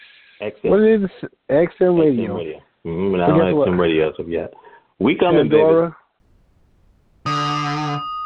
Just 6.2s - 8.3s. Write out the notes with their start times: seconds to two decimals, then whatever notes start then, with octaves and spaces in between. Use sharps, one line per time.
7.26 D3 D#6